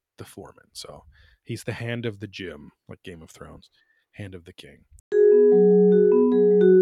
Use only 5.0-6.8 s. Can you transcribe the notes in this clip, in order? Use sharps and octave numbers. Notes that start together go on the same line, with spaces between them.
F#4 G#4
B3
F#3
F#3
F#4
B3
F#3 G#4
F#3
F#4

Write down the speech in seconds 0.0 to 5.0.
the foreman, so he's the hand of the Jim, like Game of Thrones, hand of the king.